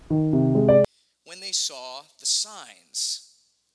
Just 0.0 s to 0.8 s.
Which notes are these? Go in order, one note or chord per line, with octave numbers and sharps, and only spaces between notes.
D#3
C3
G#3
D5